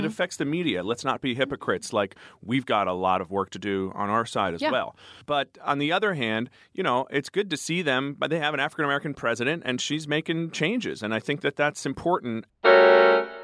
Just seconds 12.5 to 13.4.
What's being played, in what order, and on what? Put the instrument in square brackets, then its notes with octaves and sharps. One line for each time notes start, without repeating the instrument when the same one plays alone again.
[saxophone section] G3 A3 C#4 F#4 A#4